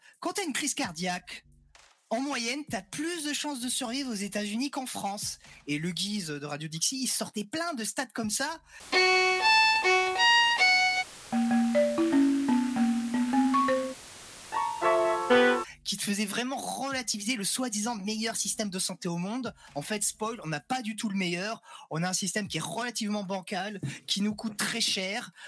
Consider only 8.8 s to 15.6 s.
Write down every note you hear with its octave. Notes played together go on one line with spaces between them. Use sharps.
F#4
A5
F#4
A#5
F#5
A#3
A#3
D5
E4
C#4
B3
A#3
B3
C4
C#6
C5
A5 A#5 C#6
F3 A4 C#5 E5
B3 G4 A4 B4